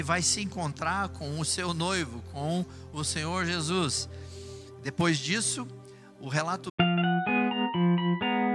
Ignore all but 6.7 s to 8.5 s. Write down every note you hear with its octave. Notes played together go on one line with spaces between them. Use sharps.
F3 F5
F5
F#5
G#3 B3 G#5
A#5
F3 B5
B5
G#3 B3 A#5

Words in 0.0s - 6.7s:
vai se encontrar com o seu noivo, com o Senhor Jesus. Depois disso, o relato